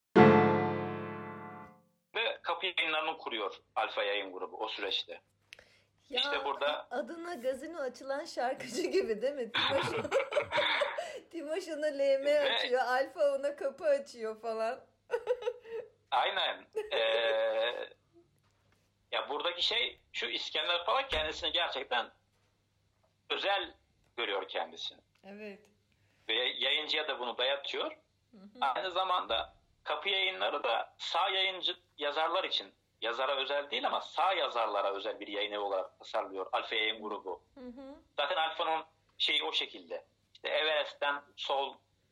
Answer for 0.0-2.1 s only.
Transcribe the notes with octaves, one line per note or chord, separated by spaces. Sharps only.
G#2 D3 F3 A3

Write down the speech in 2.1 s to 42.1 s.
de kapı yayınlarını kuruyor Alfa yayın grubu o süreçte. Ya, İşte burada- adına gazino açılan şarkıcı gibi değil mi? Timoş, Timoş ona LM açıyor, Alfa ona kapı açıyor falan. Aynen. Ee, ya buradaki şey şu İskender falan kendisini gerçekten özel görüyor kendisini. Evet. Ve yayıncıya da bunu dayatıyor. Aynı zamanda kapı yayınları da sağ yayıncı yazarlar için yazara özel değil ama sağ yazarlara özel bir yayın evi olarak tasarlıyor Alfa Yayın Grubu. Hı hı. Zaten Alfa'nın şeyi o şekilde. İşte Everest'ten sol